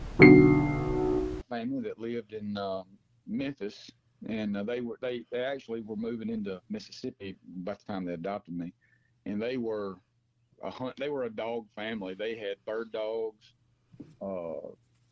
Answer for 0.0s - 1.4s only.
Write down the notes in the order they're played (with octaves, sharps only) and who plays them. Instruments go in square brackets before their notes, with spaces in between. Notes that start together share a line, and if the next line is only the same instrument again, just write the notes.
[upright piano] B1 D3 F#4 C7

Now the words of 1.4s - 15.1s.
family that lived in Memphis, and uh, they were they, they actually were moving into Mississippi by the time they adopted me, and they were a hunt. They were a dog family. They had bird dogs, uh,